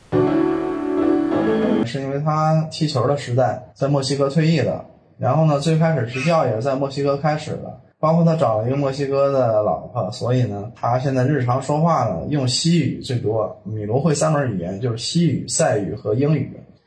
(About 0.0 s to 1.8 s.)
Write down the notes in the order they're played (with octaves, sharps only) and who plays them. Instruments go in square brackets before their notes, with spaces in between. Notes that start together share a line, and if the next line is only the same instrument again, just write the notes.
[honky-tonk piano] D2 D3 D4 F#4
C#4 E4
E4
D4 F#4
A1 A2 E3 C#4 E4
A3 C#4
G#3 B3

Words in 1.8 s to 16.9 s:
是因为他踢球的时代在墨西哥退役的，然后呢，最开始执教也是在墨西哥开始的，包括他找了一个墨西哥的老婆，所以呢，他现在日常说话呢用西语最多。米卢会三门语言，就是西语、塞语和英语。